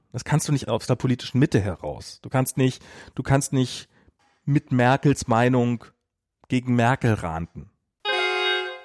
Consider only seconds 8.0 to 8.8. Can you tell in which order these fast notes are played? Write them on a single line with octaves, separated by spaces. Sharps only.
G#4 C5 F#4 F5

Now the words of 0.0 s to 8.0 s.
Das kannst du nicht aus der politischen Mitte heraus. Du kannst nicht, du kannst nicht mit Merkels Meinung gegen Merkel ranten